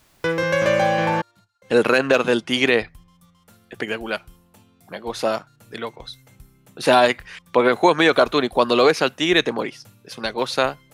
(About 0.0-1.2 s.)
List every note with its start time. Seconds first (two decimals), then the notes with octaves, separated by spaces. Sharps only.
0.24 E3 B4
0.38 C5
0.43 E3
0.52 C#5
0.62 A2 D5
0.80 E3 G5
0.98 E3
1.07 A5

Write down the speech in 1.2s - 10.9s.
el render del tigre espectacular. Una cosa de locos. O sea porque el juego es medio cartoon y cuando lo ves al tigre te morís. Es una cosa